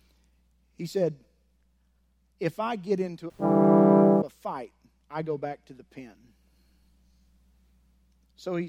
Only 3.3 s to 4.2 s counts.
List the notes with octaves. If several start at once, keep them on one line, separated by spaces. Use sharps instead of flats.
D3 E3 G3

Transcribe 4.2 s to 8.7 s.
a fight, I go back to the pen. So he